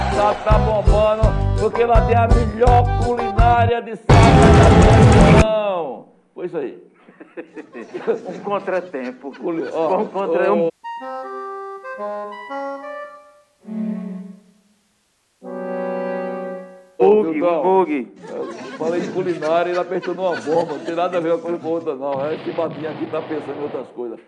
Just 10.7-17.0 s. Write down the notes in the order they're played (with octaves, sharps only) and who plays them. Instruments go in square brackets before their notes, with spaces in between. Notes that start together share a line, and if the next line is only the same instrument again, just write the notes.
[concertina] A#5
C4
G4
C5
G#3
B5
C#4
D5
[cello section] F#3 G#3 A3
[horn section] F#3 G3 B3 C#4 G4